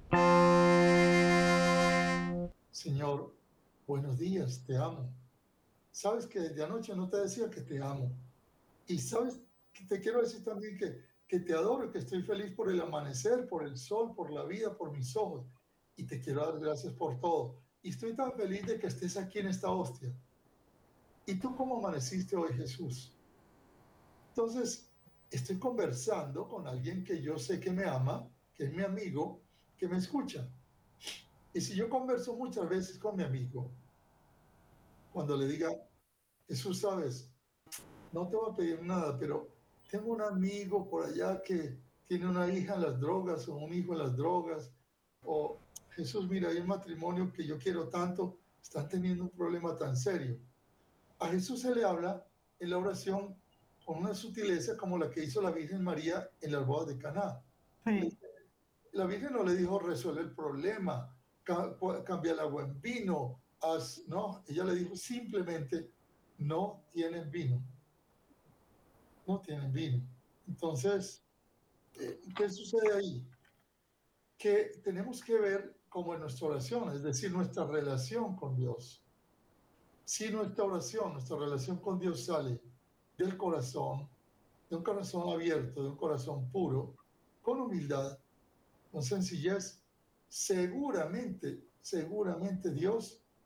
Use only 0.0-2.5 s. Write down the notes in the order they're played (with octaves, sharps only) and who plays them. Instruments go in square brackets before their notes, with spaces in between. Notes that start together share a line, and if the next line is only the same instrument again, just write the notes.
[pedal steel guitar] F3 A5 [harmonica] C4 F4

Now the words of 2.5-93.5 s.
Señor, buenos días, te amo. Sabes que desde anoche no te decía que te amo. Y sabes que te quiero decir también que, que te adoro, que estoy feliz por el amanecer, por el sol, por la vida, por mis ojos. Y te quiero dar gracias por todo. Y estoy tan feliz de que estés aquí en esta hostia ¿Y tú cómo amaneciste hoy, Jesús? Entonces, estoy conversando con alguien que yo sé que me ama, que es mi amigo, que me escucha. Y si yo converso muchas veces con mi amigo, cuando le diga, Jesús, sabes, no te voy a pedir nada, pero tengo un amigo por allá que tiene una hija en las drogas o un hijo en las drogas, o Jesús, mira, hay un matrimonio que yo quiero tanto, están teniendo un problema tan serio a Jesús se le habla en la oración con una sutileza como la que hizo la Virgen María en las bodas de Caná. La Virgen no le dijo resuelve el problema, cambia el agua en vino, no, ella le dijo simplemente no tienen vino. No tienen vino. Entonces, eh, ¿qué sucede ahí? Que tenemos que ver como en nuestra oración, es decir, nuestra relación con Dios. Si nuestra oración, nuestra relación con Dios sale del corazón, de un corazón abierto, de un corazón puro, con humildad, con sencillez, seguramente, seguramente Dios